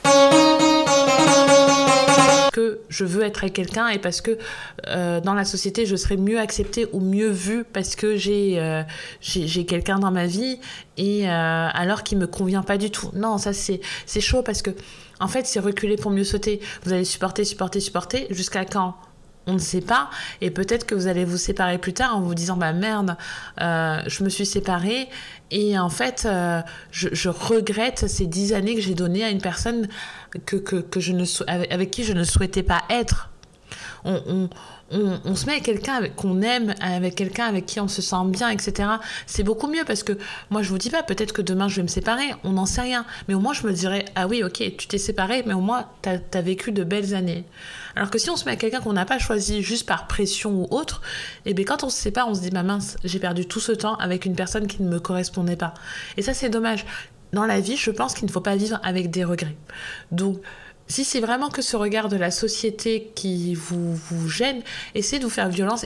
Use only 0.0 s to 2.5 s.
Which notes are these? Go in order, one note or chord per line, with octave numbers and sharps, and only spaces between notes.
C#4
D#4
D#4
C#4
C4
D#4
C#4
C#4
C#4
C4
C#4
C4
C#4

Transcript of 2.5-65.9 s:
que je veux être avec quelqu'un et parce que euh, dans la société, je serai mieux acceptée ou mieux vue parce que j'ai euh, j'ai quelqu'un dans ma vie et alors qu'il me convient pas du tout. Non, ça c'est chaud parce que en fait, c'est reculer pour mieux sauter. Vous allez supporter, supporter, supporter jusqu'à quand on ne sait pas. Et peut-être que vous allez vous séparer plus tard en vous disant bah merde, euh, je me suis séparée et en fait euh, je, regrette ces dix années que j'ai données à une personne avec qui je ne souhaitais pas être. Se met avec quelqu'un qu'on aime, avec quelqu'un avec qui on se sent bien, etc. C'est beaucoup mieux parce que moi je vous dis pas, peut-être que demain je vais me séparer, on n'en sait rien. Mais au moins je me dirais, ah oui, ok, tu t'es séparé, mais au moins tu as, vécu de belles années. Alors que si on se met avec quelqu'un qu'on n'a pas choisi juste par pression ou autre, et eh bien quand on se sépare, on se dit, bah mince, j'ai perdu tout ce temps avec une personne qui ne me correspondait pas. Et ça c'est dommage. Dans la vie, je pense qu'il ne faut pas vivre avec des regrets. Donc, si c'est vraiment que ce regard de la société qui vous, vous gêne, essayez de vous faire violence